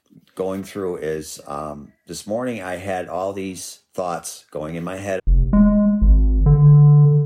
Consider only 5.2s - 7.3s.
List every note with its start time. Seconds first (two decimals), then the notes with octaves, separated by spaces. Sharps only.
5.27 F1
5.53 G#3
6.02 G#1
6.46 D3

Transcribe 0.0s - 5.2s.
going through is um, this morning I had all these thoughts going in my head